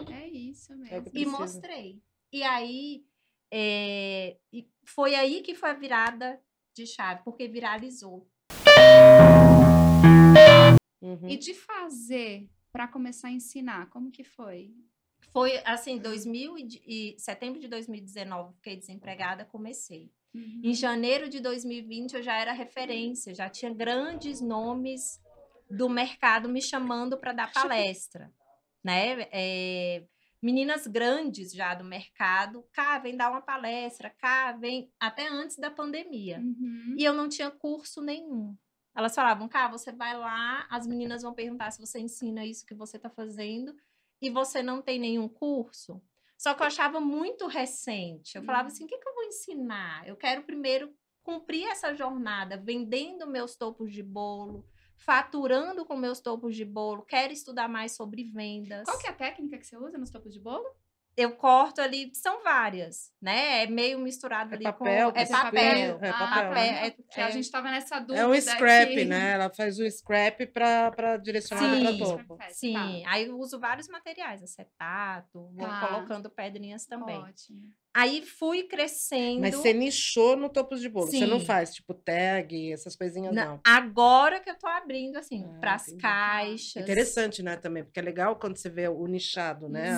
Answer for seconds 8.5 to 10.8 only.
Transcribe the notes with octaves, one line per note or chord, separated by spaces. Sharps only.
D5
C3 D#5
E2
E2
E3
D#5
B2 D5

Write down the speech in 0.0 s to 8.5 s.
É isso É mesmo. que E mostrei. E aí é, e foi aí que foi a virada de chave, porque viralizou.